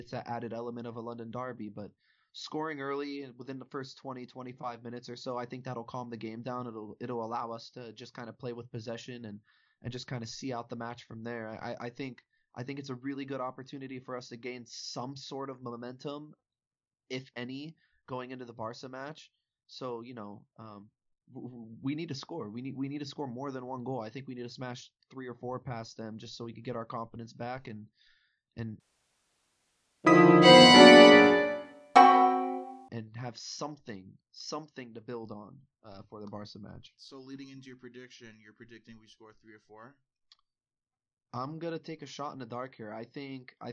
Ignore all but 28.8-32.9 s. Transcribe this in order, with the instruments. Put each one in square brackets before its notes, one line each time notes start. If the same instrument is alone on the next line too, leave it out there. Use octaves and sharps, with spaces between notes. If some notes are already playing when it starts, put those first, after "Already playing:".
[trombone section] D3 D#3 F3 [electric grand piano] E4 D#6 B6
[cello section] B3 C5 [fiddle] F#5 B5
[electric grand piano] F#3 C#4 D4 [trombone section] A#3 G#4 [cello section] D5
[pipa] C4 F#4 G5 B5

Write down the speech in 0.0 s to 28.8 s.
it's that added element of a London derby, but scoring early within the first 20 25 minutes or so, I think that'll calm the game down. It'll it'll allow us to just kind of play with possession and and just kind of see out the match from there. I I think I think it's a really good opportunity for us to gain some sort of momentum, if any, going into the Barca match. So you know, um, we need to score. We need we need to score more than one goal. I think we need to smash three or four past them just so we could get our confidence back and and